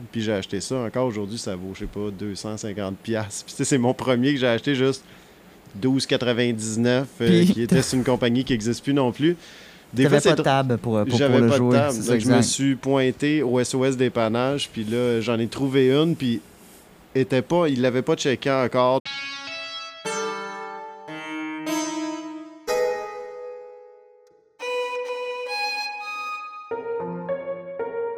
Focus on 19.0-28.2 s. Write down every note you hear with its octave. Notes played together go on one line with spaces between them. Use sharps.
C#4
E5
G3 A4
D#3
D#4 E4
G#4 A4 B4 D#5 G#5
B4
B4
G#5
D#6
A#4
F3
C#5
A#4